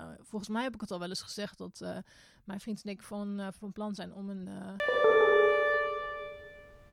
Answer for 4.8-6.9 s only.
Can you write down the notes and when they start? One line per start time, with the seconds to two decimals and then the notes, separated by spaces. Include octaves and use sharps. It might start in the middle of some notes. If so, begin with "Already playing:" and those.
Already playing: D5
4.88 B4
5.04 A4
5.21 G#4